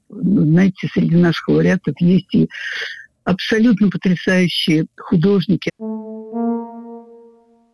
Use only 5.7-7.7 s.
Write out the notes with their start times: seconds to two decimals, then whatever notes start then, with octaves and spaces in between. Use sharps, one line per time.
5.80 A3
6.33 A#3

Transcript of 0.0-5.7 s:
ну, знаете, среди наших лауреатов есть и абсолютно потрясающие художники,